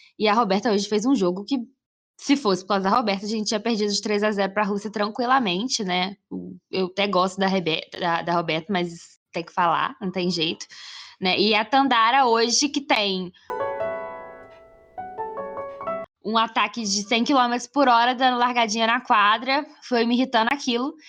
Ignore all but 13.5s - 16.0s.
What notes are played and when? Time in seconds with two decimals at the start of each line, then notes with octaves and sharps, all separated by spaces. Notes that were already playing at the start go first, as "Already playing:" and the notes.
Already playing: A4 B4 A5 B5
13.60 C#5 C#6
13.80 E5
14.98 F#5
15.18 A4 A5
15.37 C#5 C#6
15.57 C#5 C#6
15.81 C#6
15.87 E5 E6